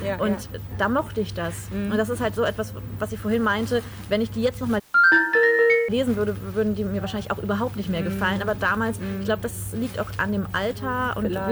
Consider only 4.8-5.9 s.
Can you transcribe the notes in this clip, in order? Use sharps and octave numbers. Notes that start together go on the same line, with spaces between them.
F6
G6
E4 A6
A#4 A6
A#6
A#4
C#7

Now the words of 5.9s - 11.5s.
lesen würde, würden die mir wahrscheinlich auch überhaupt nicht mehr gefallen. Aber damals damals, ich glaube, das liegt auch an dem Alter und Vielleicht.